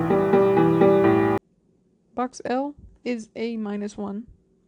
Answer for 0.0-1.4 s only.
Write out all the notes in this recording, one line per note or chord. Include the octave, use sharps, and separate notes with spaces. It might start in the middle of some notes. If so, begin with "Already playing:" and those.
Already playing: B1 A2 E3
G3
G3
E3
G3
A2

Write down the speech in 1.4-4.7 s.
Box L is A minus 1,